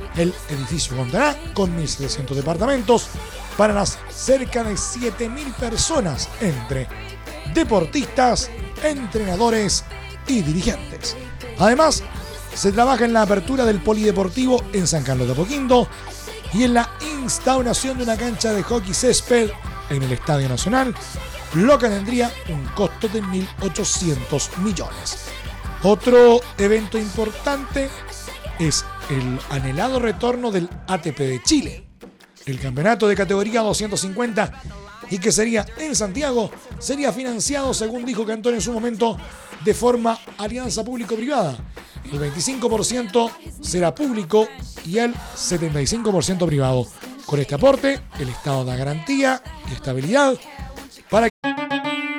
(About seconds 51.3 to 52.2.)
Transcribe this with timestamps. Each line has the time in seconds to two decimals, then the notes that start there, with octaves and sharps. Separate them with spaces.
51.44 C#4
51.57 D4
51.70 C#4
51.84 D4